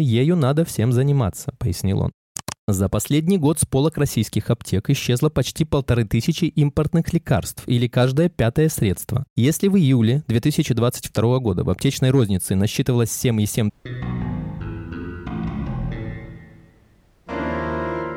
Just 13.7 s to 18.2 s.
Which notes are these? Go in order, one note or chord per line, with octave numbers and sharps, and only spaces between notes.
B2
B1
G#1
E2
F2
A1
C#2
E1
A2
D#2 F3 A#3 C#4 D4 E4 A#4 C5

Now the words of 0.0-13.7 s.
ею надо всем заниматься, пояснил он. За последний год с полок российских аптек исчезло почти полторы тысячи импортных лекарств или каждое пятое средство. Если в июле 2022 года в аптечной рознице насчитывалось 7,7